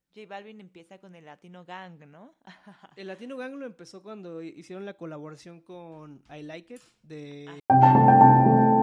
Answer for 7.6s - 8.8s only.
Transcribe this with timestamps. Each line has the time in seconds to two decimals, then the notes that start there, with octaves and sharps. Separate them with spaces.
7.70 C3 G5
7.83 A5
7.95 A3 A5
8.08 G5
8.21 C3 A5
8.46 A3